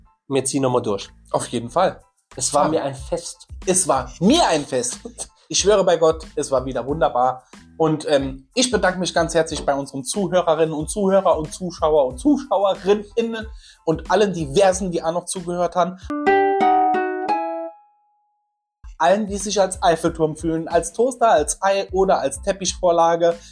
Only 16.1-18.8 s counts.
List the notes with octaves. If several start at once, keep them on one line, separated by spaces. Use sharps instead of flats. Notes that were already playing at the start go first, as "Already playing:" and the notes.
Already playing: D4
G4
D#4 F#5
F#4
E4 G#5